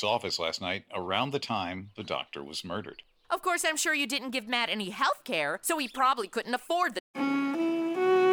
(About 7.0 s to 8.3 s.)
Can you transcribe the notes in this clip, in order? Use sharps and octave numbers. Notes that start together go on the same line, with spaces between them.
C#4
E4
F#4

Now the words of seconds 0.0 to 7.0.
office last night around the time the doctor was murdered. Of course, I'm sure you didn't give Matt any health care, so he probably couldn't afford the